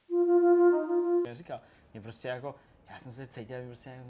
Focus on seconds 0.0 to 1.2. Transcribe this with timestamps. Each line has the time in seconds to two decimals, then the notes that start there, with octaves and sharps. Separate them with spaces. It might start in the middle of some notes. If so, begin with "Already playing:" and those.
0.09 F4
0.26 F4
0.40 F4
0.56 F4
0.71 D#4
0.87 F4
1.02 F4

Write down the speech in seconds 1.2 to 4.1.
neříkal, mě prostě jako, já jsem se cítil, že prostě,